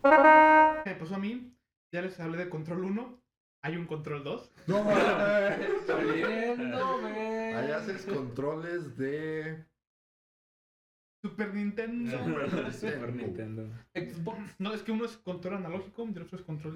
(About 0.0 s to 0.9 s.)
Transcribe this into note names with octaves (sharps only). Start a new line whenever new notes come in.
C#4
D#4
C#4
D#4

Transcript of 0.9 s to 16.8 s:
me pasó a mí, ya les hablé de control 1. Hay un control 2. No. Ahí haces controles de. Super Nintendo. Super Nintendo. Xbox. No, es que uno es control analógico y el otro es control